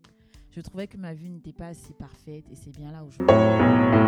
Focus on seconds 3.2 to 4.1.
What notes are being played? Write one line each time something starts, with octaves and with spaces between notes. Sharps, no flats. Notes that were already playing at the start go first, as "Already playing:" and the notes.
Already playing: F2 F#3
A2 C#5
B1
A2